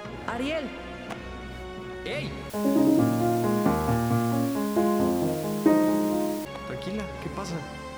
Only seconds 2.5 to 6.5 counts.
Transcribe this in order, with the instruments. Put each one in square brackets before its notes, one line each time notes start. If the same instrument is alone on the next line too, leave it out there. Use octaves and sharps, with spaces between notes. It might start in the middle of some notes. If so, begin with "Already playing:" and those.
[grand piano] G#3
[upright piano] C#4
[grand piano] C#3 [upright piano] D#4
[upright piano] D#4
[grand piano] A#2 [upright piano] D#4
[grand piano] F4
G#3
D#2
A#2
A#2
C#4
G#3
[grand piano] G#3 [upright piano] F4
[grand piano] F2
D#3
G#3
[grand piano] F3 [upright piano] D#4
[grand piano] G#3
F4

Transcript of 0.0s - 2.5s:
Ariel, ¡Ey!